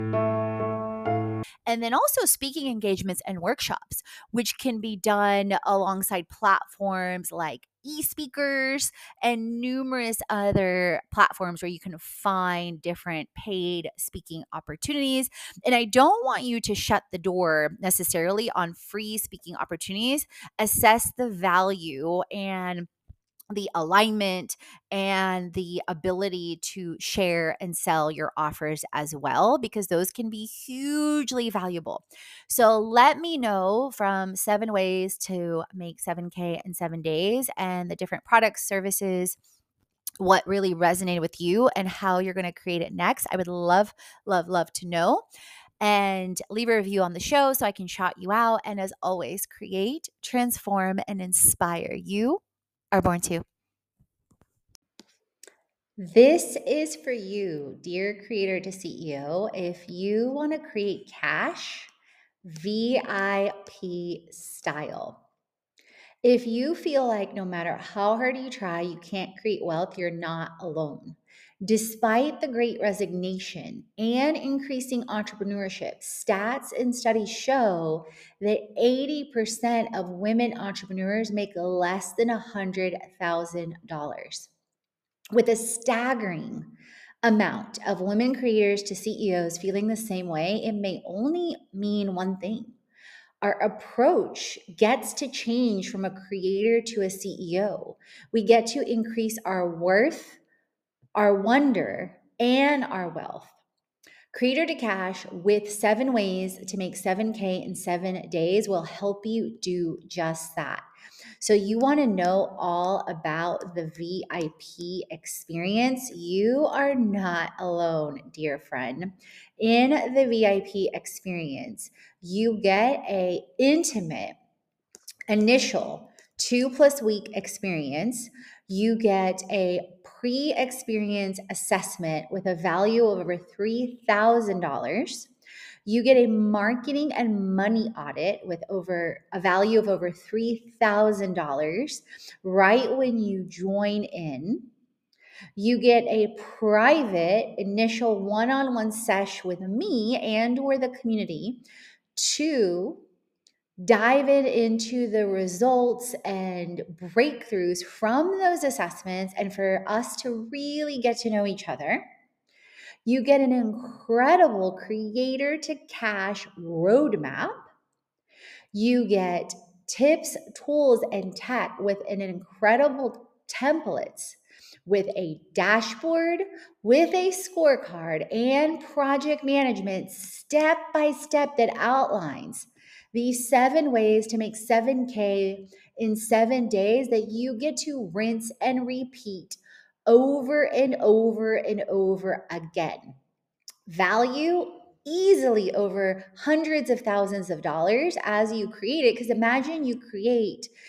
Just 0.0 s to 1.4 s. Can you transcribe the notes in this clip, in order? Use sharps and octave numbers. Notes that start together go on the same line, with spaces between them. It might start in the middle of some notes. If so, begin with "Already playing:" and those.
Already playing: A2
A3
A3
A2 F5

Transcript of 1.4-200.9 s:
And then also speaking engagements and workshops, which can be done alongside platforms like e-speakers and numerous other platforms where you can find different paid speaking opportunities and i don't want you to shut the door necessarily on free speaking opportunities assess the value and the alignment and the ability to share and sell your offers as well, because those can be hugely valuable. So, let me know from seven ways to make 7K in seven days and the different products, services, what really resonated with you and how you're going to create it next. I would love, love, love to know. And leave a review on the show so I can shout you out. And as always, create, transform, and inspire you are born to. This is for you, dear creator to CEO. If you want to create cash VIP style, if you feel like no matter how hard you try, you can't create wealth, you're not alone. Despite the great resignation and increasing entrepreneurship, stats and studies show that 80% of women entrepreneurs make less than $100,000. With a staggering amount of women creators to CEOs feeling the same way, it may only mean one thing. Our approach gets to change from a creator to a CEO. We get to increase our worth our wonder, and our wealth. Creator to Cash with seven ways to make 7K in seven days will help you do just that. So, you want to know all about the VIP experience? You are not alone, dear friend. In the VIP experience, you get a intimate initial two plus week experience. You get a pre experience assessment with a value of over $3,000 you get a marketing and money audit with over a value of over $3,000 right when you join in. You get a private initial one-on-one sesh with me and or the community to dive in into the results and breakthroughs from those assessments and for us to really get to know each other. You get an incredible creator to cash roadmap. You get tips, tools, and tech with an incredible templates with a dashboard, with a scorecard, and project management step by step that outlines these seven ways to make 7K in seven days that you get to rinse and repeat over and over and over again. Value easily over hundreds of thousands of dollars as you create it. Because imagine you create